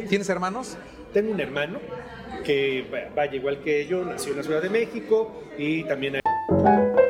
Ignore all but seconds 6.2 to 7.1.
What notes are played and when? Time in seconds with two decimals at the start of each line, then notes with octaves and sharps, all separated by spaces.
6.26 A5
6.49 F#1 G#4
6.63 G#3 G4 F#5 G#5
6.77 B4
6.94 B4 C5